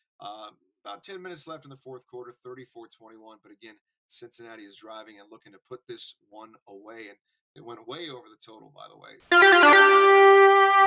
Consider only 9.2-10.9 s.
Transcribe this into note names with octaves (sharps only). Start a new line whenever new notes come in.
F4
G4
F4
D4
G4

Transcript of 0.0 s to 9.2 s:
Um, about 10 minutes left in the fourth quarter, 34 21. But again, Cincinnati is driving and looking to put this one away. And it went way over the total, by the way.